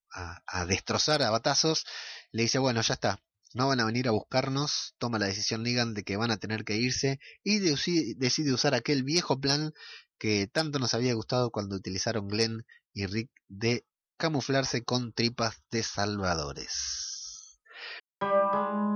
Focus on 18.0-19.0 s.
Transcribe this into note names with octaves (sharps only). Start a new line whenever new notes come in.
G3
G#3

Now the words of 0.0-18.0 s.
a destrozar a batazos, le dice, bueno, ya está, no van a venir a buscarnos, toma la decisión Negan de que van a tener que irse y decide usar aquel viejo plan que tanto nos había gustado cuando utilizaron Glenn y Rick de camuflarse con tripas de salvadores.